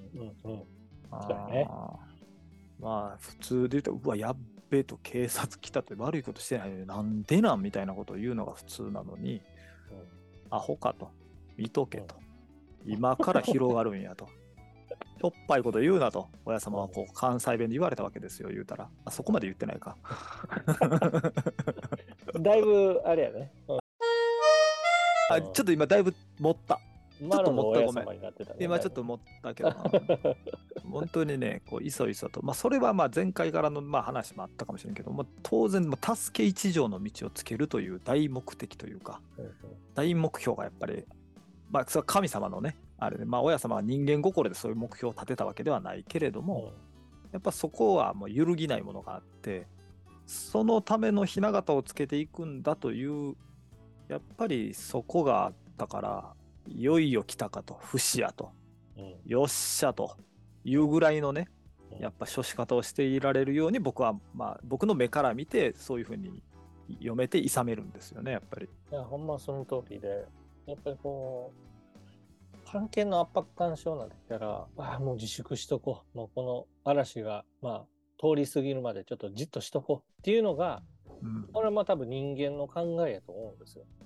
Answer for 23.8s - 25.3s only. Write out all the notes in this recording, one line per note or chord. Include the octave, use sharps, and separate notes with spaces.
A#4
D#5
F5
E5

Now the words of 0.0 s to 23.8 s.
うんうんあそうやね。ーまあ普通で言うとうわやっべえと警察来たって悪いことしてないのになんでなんみたいなことを言うのが普通なのにアホかと。見とけと。今から広がるんやと。しょっぱいこと言うなと。親様はこう関西弁で言われたわけですよ言うたら。あそこまで言ってないか。う んだいぶあれやね。うん。